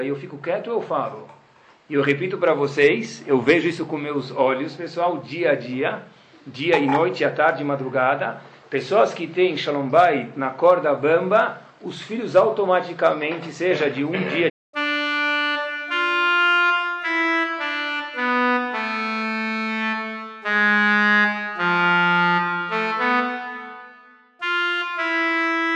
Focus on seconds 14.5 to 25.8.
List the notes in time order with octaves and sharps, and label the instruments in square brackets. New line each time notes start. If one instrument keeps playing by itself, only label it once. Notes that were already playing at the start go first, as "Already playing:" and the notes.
[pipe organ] D4
F4
E4
D4
B3
A3
G#3
F3
A3
B3
F4
E4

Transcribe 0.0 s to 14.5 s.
E eu fico quieto ou eu falo? E eu repito para vocês, eu vejo isso com meus olhos, pessoal, dia a dia, dia e noite, à tarde e madrugada. Pessoas que têm Shalom Bay na corda bamba, os filhos automaticamente, seja de um dia